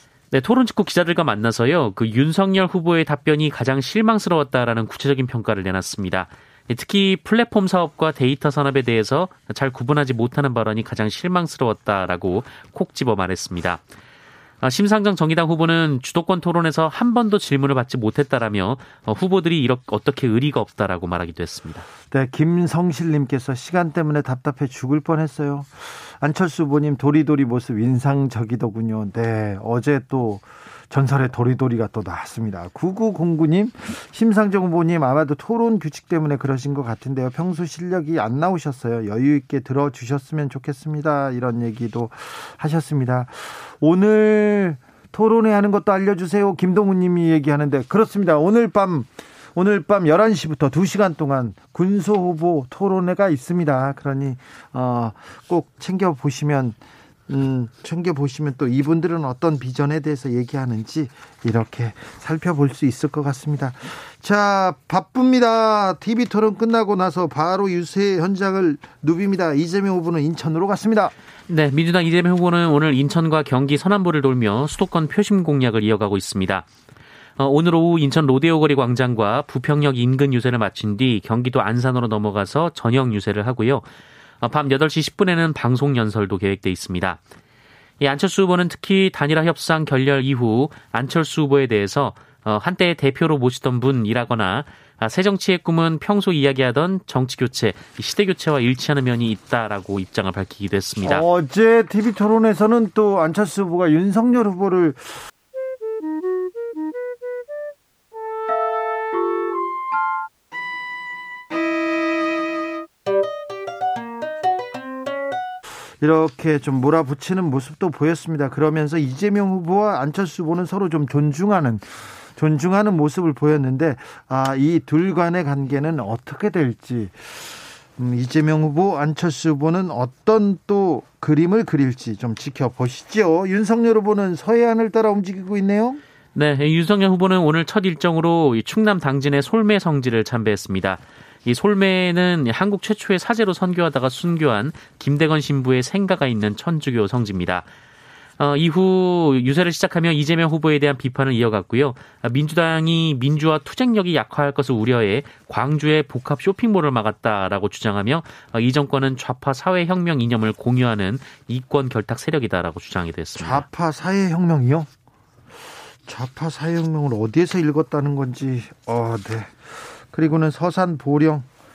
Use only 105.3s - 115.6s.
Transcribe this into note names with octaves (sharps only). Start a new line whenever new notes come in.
C5
A4
D#4
F#4
A#4
D#4
B4
B4
D5
A4
E5 F5 E6
F4 G4 C#6
C6
A5 F6
B5
E4 D#5
G3
D#5
G4
F5
F#5
A#3
D#4
F#4
B4
C4
C#4
F#5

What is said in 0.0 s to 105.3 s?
네, 토론 직후 기자들과 만나서요. 그 윤석열 후보의 답변이 가장 실망스러웠다라는 구체적인 평가를 내놨습니다. 네, 특히 플랫폼 사업과 데이터 산업에 대해서 잘 구분하지 못하는 발언이 가장 실망스러웠다라고 콕 집어 말했습니다. 아, 심상정 정의당 후보는 주도권 토론에서 한 번도 질문을 받지 못했다라며 어, 후보들이 이렇게 어떻게 의리가 없다라고 말하기도 했습니다. 네, 김성실님께서 시간 때문에 답답해 죽을 뻔했어요. 안철수 후보님 도리도리 모습 인상적이더군요. 네, 어제 또 전설의 도리도리가 또 나왔습니다. 9909님, 심상정 후보님 아마도 토론 규칙 때문에 그러신 것 같은데요. 평소 실력이 안 나오셨어요. 여유 있게 들어주셨으면 좋겠습니다. 이런 얘기도 하셨습니다. 오늘 토론회 하는 것도 알려주세요. 김동훈 님이 얘기하는데 그렇습니다. 오늘 밤 오늘 밤 11시부터 2시간 동안 군소 후보 토론회가 있습니다. 그러니 어, 꼭 챙겨 보시면 음, 챙겨 보시면 또 이분들은 어떤 비전에 대해서 얘기하는지 이렇게 살펴볼 수 있을 것 같습니다. 자, 바쁩니다. TV 토론 끝나고 나서 바로 유세 현장을 누빕니다. 이재명 후보는 인천으로 갔습니다. 네, 민주당 이재명 후보는 오늘 인천과 경기 서남부를 돌며 수도권 표심 공략을 이어가고 있습니다. 어, 오늘 오후 인천 로데오 거리 광장과 부평역 인근 유세를 마친 뒤 경기도 안산으로 넘어가서 저녁 유세를 하고요. 어, 밤 8시 10분에는 방송 연설도 계획돼 있습니다. 이 안철수 후보는 특히 단일화 협상 결렬 이후 안철수 후보에 대해서 어, 한때 대표로 모시던 분이라거나 아, 새 정치의 꿈은 평소 이야기하던 정치 교체, 시대 교체와 일치하는 면이 있다라고 입장을 밝히기도 했습니다. 어제 TV 토론에서는 또 안철수 후보가 윤석열 후보를